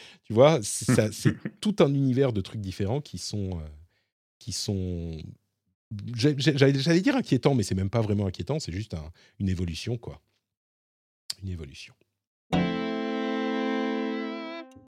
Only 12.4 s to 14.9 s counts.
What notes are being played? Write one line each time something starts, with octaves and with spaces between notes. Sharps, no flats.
F2 D3 A3 C4 E4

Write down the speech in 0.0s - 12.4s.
tu vois, c'est tout un univers de trucs différents qui sont, qui sont, j'allais dire inquiétants, mais c'est même pas vraiment inquiétant, c'est juste une évolution, quoi. Une évolution.